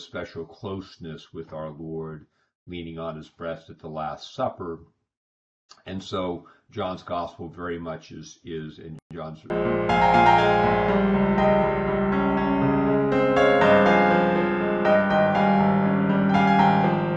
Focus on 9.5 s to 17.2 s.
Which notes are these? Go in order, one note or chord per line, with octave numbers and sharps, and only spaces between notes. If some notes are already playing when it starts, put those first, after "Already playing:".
Already playing: A#1 F3 G#3
A#2
A#1 F5 G#5
G5 A#5
A#2 F5 G#5
G5 A#5
G#3 F5 G#5
A#1
G3
C#2
C#2 D#5 G5
G3
G3
C#4
C#4
C#3
G#3
C4
G#3 C#5 F5
G2 C5 D#5
F3 F5 G#5
F3
F3
G#3
G2 D#5 G5
G#1 D#5 G5
G3 F5 G#5
G#1
C#4
G3
G5
G3 F5 G#5
G#5
G#1 G5 A#5
F3